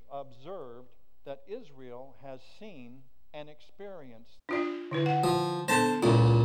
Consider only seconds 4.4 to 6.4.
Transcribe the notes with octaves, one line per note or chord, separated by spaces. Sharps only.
D4 F4 D5
D3 E4 B4
F#5
F3
B3 D4 A4 C5 A5
C#2 A#2 E4